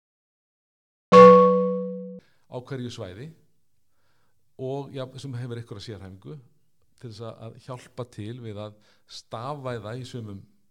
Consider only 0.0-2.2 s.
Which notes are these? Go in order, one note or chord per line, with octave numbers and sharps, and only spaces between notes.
F#3 B4 C#6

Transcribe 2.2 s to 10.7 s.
á hverju svæði og já, sem hefur einhverja sérhæfingu til þess að hjálpa til við að stafvæða í sumum